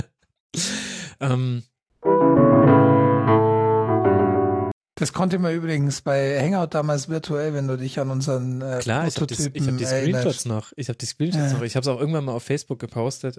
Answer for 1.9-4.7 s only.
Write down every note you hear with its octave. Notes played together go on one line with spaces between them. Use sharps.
E3 G3 B4
C#3 E3
B2 D3 C#5
A2 C#3
D3
A2 C#3 B4
A2 A4
A2 F#4
G2
G2
G2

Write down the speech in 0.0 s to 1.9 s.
ähm,